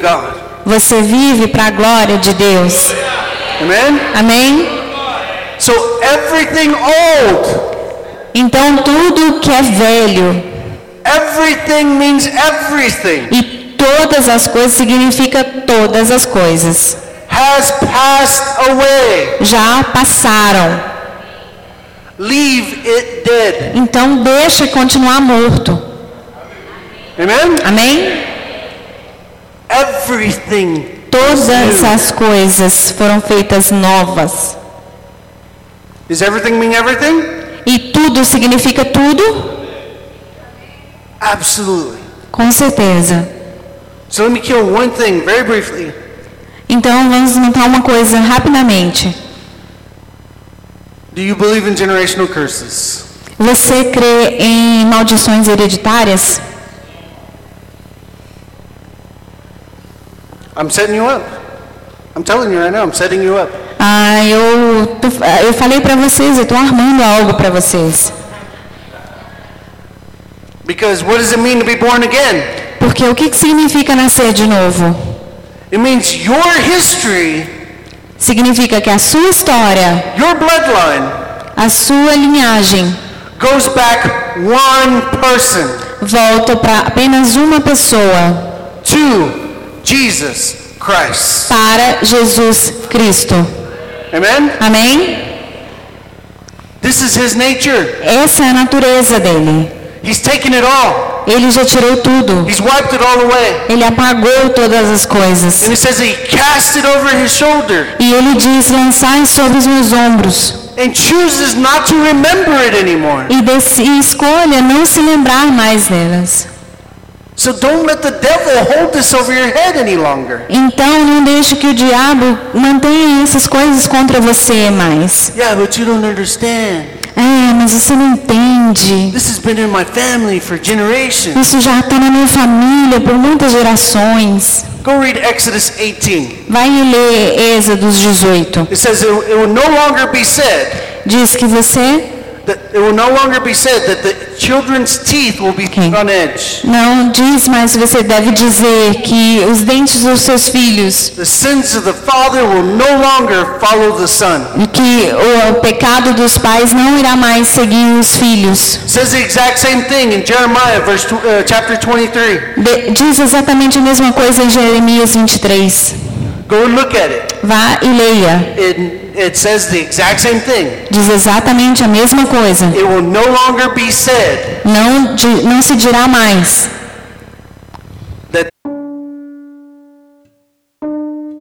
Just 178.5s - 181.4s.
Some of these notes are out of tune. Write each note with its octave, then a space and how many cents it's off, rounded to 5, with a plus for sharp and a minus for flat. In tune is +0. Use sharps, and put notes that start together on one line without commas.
D4 -40
D4 +45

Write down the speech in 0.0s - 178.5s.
God. Você vive para a glória de Deus. Amen? Amém? So everything old, Então tudo que é velho everything means everything, e todas as coisas significa todas as coisas. has passed away. Já passaram. Leave it dead. Então deixa continuar morto. Amen? Amém? Everything. Todas as coisas foram feitas novas. Does everything mean everything? E tudo significa tudo? Absolutely. Com certeza. So let me kill one thing very briefly. Então vamos notar uma coisa rapidamente. Do you believe in generational curses? Você crê em maldições hereditárias? I'm setting you up. I'm telling you right now, I'm setting you up. Ah, eu, tô- eu falei para vocês, eu estou armando algo para vocês. Because what does it mean to be born again? Porque o que, que significa nascer de novo? It means your history, Significa que a sua história, your bloodline, a sua linhagem, goes back one person volta para apenas uma pessoa, to Jesus Christ. para Jesus Cristo. Amen? Amém? This is his nature. Essa é a natureza dele. He's taken it all. Ele já tirou tudo. He's wiped it all away. Ele apagou todas as coisas. And he says he cast it over his shoulder E ele diz: lançai sobre os meus ombros. and chooses not to remember it anymore. E, e escolha não se lembrar mais delas. So don't let the devil hold this over your head any longer. Então não deixe que o diabo mantenha essas coisas contra você mais. Yeah, but you don't understand. É, mas você não entende. This has been in my family for generations. Isso já está na minha família por muitas gerações. Go read Exodus 18. Vai lê Êxodos 18. It says it, it will no longer be said Diz que você that it will no longer be said that the children's teeth will be Okay. on edge. não diz, mas você deve dizer que os dentes dos seus filhos The sins of the father will no longer follow the son. e que o pecado dos pais não irá mais seguir os filhos. Says the exact same thing in Jeremiah verse uh, chapter 23. De- diz exatamente a mesma coisa em Jeremias 23. Go and look at it. Vá e leia. It, it says the exact same thing. Diz exatamente a mesma coisa. It will no longer be said Não, não se dirá mais that